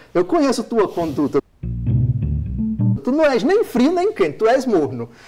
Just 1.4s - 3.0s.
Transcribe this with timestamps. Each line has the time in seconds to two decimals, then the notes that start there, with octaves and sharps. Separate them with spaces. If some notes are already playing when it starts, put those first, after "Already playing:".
1.63 A#1
1.86 C#2 G#2 B2
2.21 G#1 D2
2.46 B1
2.58 A3
2.79 A#2 G3 D4